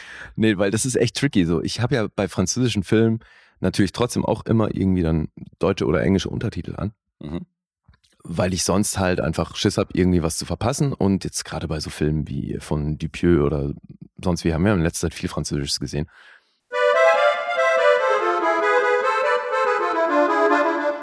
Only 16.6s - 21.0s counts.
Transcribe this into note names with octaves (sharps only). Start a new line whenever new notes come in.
B4 D5
C5 E5
G#5
D5 F5
F5
C5 E5
B4 D5
A4 C5
G#4
F4 A4
E4 G#4
G#4 B4
C5
G#4 B4
A4 C5
B4 D5
A4 C5
G#4 B4
F4 A4
E4
D4 F4
E4 G#4
D4 F4
E4
D4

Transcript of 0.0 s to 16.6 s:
Nee, weil das ist echt tricky. So, ich habe ja bei französischen Filmen natürlich trotzdem auch immer irgendwie dann deutsche oder englische Untertitel an. Mhm. weil ich sonst halt einfach Schiss hab, irgendwie was zu verpassen. Und jetzt gerade bei so Filmen wie von Dupieux oder sonst wie haben wir in letzter Zeit viel Französisches gesehen.